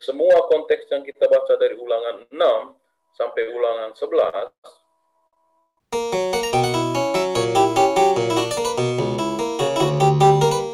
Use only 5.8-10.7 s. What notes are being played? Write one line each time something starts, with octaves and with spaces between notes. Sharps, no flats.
A#3
F#3
A#3 F#5
A#5
B2 G5
F#5
E4
C#4
F#3 E5
A#2 C#5
E4 G4
C#4 G4
F#3 G4
A#2
E4
D4 F#4
D5
A#3
B4
B2
C#2
E4
A#3
C#3 F#4
E4
D2 F#4
D2 G4
G3 G4
A#3 A#4
B4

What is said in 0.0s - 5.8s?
semua konteks yang kita baca dari ulangan 6 sampai ulangan 11,